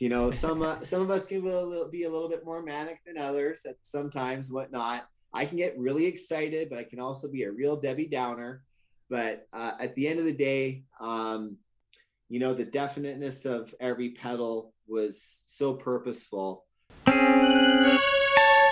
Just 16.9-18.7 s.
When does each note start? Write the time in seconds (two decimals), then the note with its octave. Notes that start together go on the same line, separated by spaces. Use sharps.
17.07 C4 C#4 G#4
17.41 F#6
17.81 C#5
18.37 A5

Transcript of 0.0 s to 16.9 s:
You know, some uh, some of us can be a, little, be a little bit more manic than others at sometimes, whatnot. I can get really excited, but I can also be a real Debbie Downer. But uh, at the end of the day, um, you know, the definiteness of every pedal was so purposeful